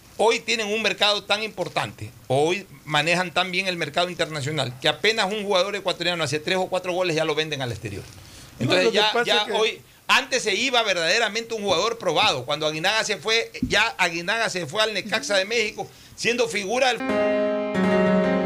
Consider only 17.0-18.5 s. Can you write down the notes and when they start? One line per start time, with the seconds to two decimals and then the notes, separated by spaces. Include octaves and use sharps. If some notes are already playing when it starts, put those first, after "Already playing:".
Already playing: C4
17.09 G#3
17.74 F#3
17.84 G#3
17.91 F#3
18.06 F#3
18.24 C4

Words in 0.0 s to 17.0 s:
hoy tienen un mercado tan importante, hoy manejan tan bien el mercado internacional, que apenas un jugador ecuatoriano hace tres o cuatro goles ya lo venden al exterior. Entonces ya, que- hoy, antes se iba verdaderamente un jugador probado. Cuando Aguinaga se fue, ya Aguinaga se fue al Necaxa de México, siendo figura del